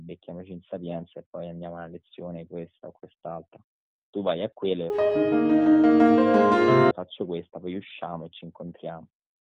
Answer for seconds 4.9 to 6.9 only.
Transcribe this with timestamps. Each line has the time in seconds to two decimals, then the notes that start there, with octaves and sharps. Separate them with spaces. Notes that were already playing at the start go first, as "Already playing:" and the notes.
Already playing: G#4
4.98 D#5
5.15 D#3
5.32 A#3
5.49 D#4
5.66 D#4
5.84 A#3
6.00 A#3
6.18 C5
6.34 G#3
6.52 F4
6.68 C3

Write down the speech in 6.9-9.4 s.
faccio questa, poi usciamo e ci incontriamo.